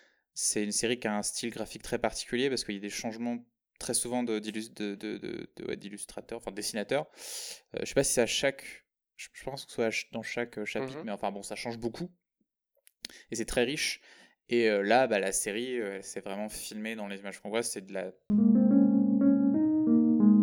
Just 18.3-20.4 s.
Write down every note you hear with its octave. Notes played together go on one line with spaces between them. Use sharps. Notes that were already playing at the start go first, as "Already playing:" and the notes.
Already playing: G#3
A#3
C4
C#4
C#4
D#4
A#3
G#3